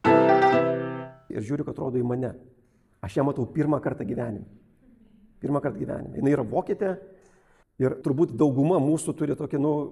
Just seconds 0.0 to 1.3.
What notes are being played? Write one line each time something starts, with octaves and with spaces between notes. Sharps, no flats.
C2 C3 E3 E4 A4
G4
G4
C3 E3 E4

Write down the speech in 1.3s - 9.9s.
Ir žiūri, kad atrodo į mane. Aš ją matau pirmą kartą gyvenime. Pirmą kartą gyvenime. Jis yra vokietė Ir turbūt dauguma mūsų turi tokį, nu,